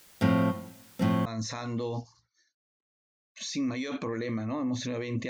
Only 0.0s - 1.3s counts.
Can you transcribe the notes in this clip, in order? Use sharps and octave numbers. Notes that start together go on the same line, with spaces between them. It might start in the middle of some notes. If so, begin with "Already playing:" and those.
A2 F3 C4
A2 F3 C4